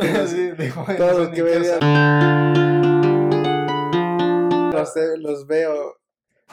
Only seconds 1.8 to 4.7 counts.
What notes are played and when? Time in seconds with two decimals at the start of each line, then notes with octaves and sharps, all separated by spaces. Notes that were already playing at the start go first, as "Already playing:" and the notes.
1.81 D3
1.95 G5
2.21 F4
2.55 F4
2.83 D4
3.03 G3
3.32 G#4
3.44 F#5
3.68 B5
3.93 F3
4.19 D4
4.51 D4